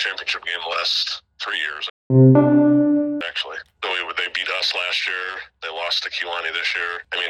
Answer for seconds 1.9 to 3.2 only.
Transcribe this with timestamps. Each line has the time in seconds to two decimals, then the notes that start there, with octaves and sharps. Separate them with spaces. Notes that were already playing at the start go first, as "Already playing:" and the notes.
2.10 C3
2.35 D4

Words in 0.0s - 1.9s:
championship game last three years